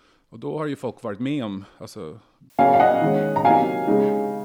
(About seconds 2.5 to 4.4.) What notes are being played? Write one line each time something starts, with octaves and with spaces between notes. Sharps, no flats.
C#3 F#3 A#3 C#4 F5 G#5
F5
D#5 F#5
D#3 G#3 C#4
A#5
C3 F#3 A#3 D#4 F5 G#5
C#3 G#3 D#4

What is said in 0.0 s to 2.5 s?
Och då har ju folk varit med om alltså,